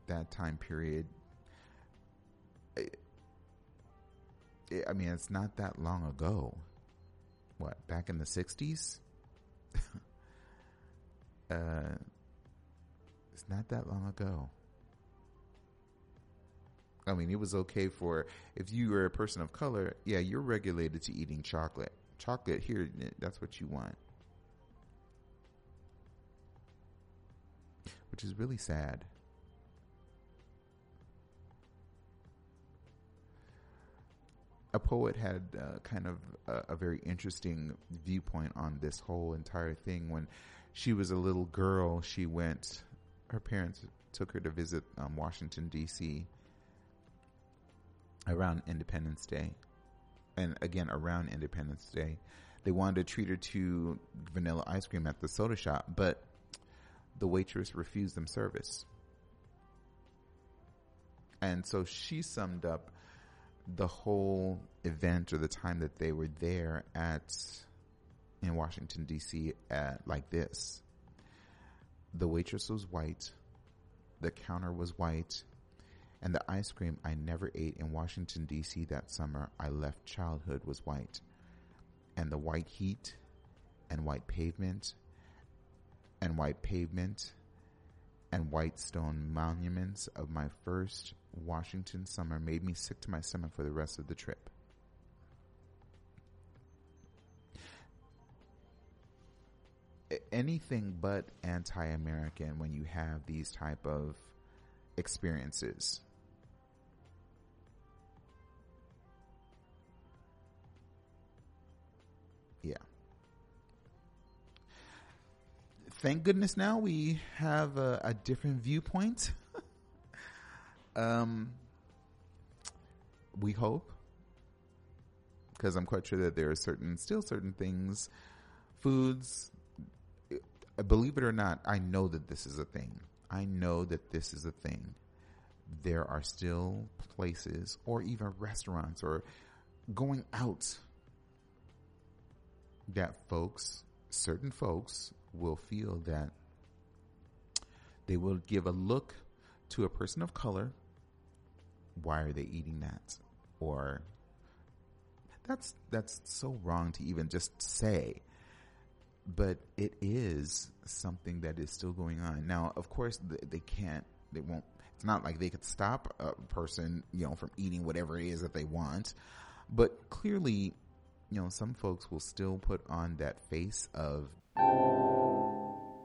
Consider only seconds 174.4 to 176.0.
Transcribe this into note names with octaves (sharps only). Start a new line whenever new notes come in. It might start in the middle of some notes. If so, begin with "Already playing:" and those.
C#2 G#2 C3 G5 A5